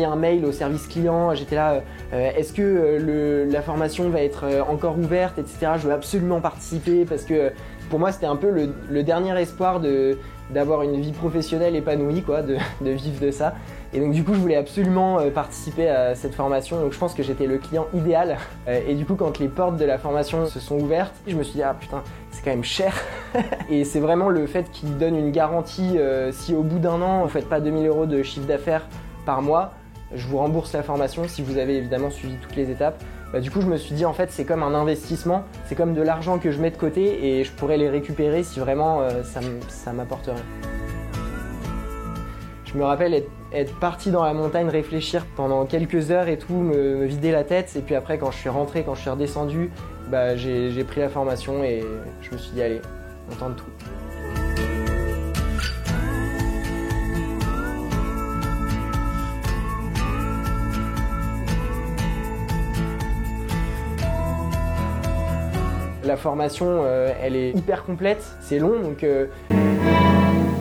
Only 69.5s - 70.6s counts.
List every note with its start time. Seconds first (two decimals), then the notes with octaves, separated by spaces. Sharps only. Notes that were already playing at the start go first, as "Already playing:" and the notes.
Already playing: G2 D#3 F#3 A3
69.80 F2 C#3 E3 G3 A#3 E4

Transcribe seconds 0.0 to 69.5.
un mail au service client, j'étais là, euh, est-ce que euh, la formation va être euh, encore ouverte, etc. Je veux absolument participer parce que pour moi c'était un peu le, dernier espoir de d'avoir une vie professionnelle épanouie, quoi, de, vivre de ça. Et donc du coup, je voulais absolument euh, participer à cette formation. Donc je pense que j'étais le client idéal. Euh, et du coup, quand les portes de la formation se sont ouvertes, je me suis dit ah putain, c'est quand même cher. et c'est vraiment le fait qu'il donne une garantie euh, si au bout d'un an vous faites pas 2000 euros de chiffre d'affaires par mois, je vous rembourse la formation si vous avez évidemment suivi toutes les étapes. Bah, du coup, je me suis dit en fait, c'est comme un investissement, c'est comme de l'argent que je mets de côté et je pourrais les récupérer si vraiment ça m'apporterait. Je me rappelle être, être, parti dans la montagne, réfléchir pendant quelques heures et tout, me, vider la tête. Et puis après, quand je suis rentré, quand je suis redescendu, bah, j'ai pris la formation et je me suis dit, allez, on tente tout. La formation, euh, elle est hyper complète, c'est long, donc euh,